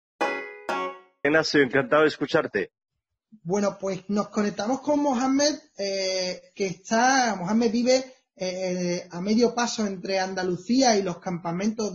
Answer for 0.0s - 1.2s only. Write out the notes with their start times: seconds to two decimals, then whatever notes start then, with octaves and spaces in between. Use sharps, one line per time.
0.21 F#3 C#4 G#4 B4
0.69 F#3 C#4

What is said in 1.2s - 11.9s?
Ignacio. Encantado de escucharte. Bueno, pues nos conectamos con Mohamed, eh, que está, Mohamed vive a medio paso entre Andalucía y los campamentos